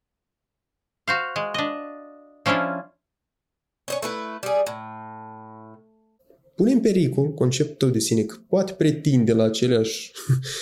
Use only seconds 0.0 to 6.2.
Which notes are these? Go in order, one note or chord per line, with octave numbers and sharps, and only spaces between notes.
F#4 C5 F5
G#3
D4 D#5
F3 C#4 D4 E4 F4
C#4 D#4 C#5
A3 E4 B4
G3 G#4
A2